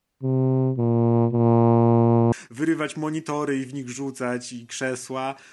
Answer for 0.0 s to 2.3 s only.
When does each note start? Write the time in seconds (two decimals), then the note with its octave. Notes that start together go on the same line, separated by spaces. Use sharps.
0.23 C3
0.77 A#2
1.33 A#2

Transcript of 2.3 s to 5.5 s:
wyrywać monitory i w nich rzucać i krzesła.